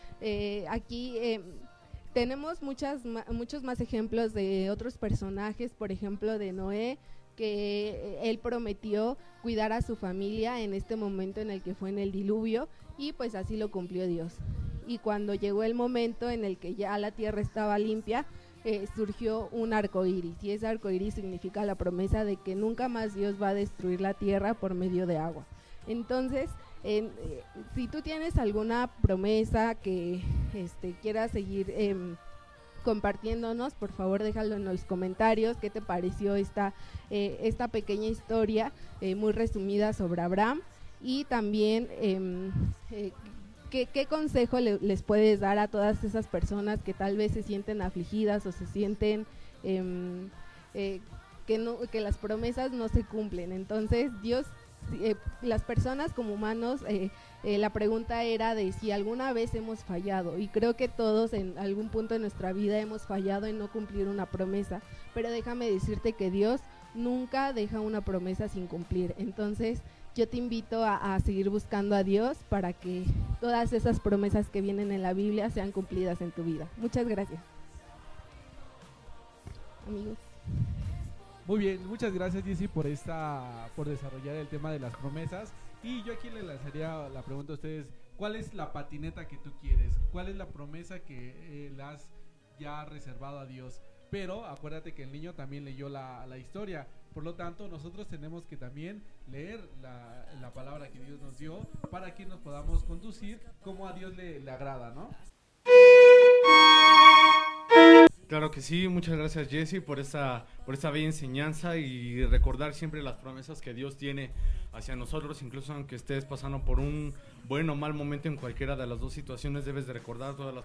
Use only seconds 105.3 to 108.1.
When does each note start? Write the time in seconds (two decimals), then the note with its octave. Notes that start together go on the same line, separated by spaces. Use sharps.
105.68 B4
106.46 D#4 C#6
107.71 E4 A#4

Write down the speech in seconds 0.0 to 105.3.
eh, aquí eh, tenemos muchas, muchos más ejemplos de otros personajes, por ejemplo, de Noé, que eh, él prometió cuidar a su familia en este momento en el que fue en el diluvio y pues así lo cumplió Dios. Y cuando llegó el momento en el que ya la tierra estaba limpia, surgió un arco iris y ese arco iris significa la promesa de que nunca más Dios va a destruir la tierra por medio de agua. Entonces, eh, si tú tienes alguna promesa que este, quieras seguir em, compartiéndonos, por favor déjalo en los comentarios, qué te pareció esta, eh, esta pequeña historia eh, muy resumida sobre Abraham y también em, ¿qué, ¿qué, consejo les puedes dar a todas esas personas que tal vez se sienten afligidas o se sienten em, que, no, que las promesas no se cumplen. Entonces Dios eh, las personas como humanos, eh, eh, la pregunta era de si alguna vez hemos fallado y creo que todos en algún punto de nuestra vida hemos fallado en no cumplir una promesa, pero déjame decirte que Dios nunca deja una promesa sin cumplir. Entonces yo te invito a, a seguir buscando a Dios para que todas esas promesas que vienen en la Biblia sean cumplidas en tu vida. Muchas gracias. Amigos. Muy bien, muchas gracias Jessy por esta, por desarrollar el tema de las promesas. Y yo aquí le lanzaría la pregunta a ustedes, ¿cuál es la patineta que tú quieres? ¿Cuál es la promesa que eh, has ya reservado a Dios? Pero acuérdate que el niño también leyó la, la historia. Por lo tanto, nosotros tenemos que también leer la, la, palabra que Dios nos dio para que nos podamos conducir como a Dios le, le agrada, ¿no?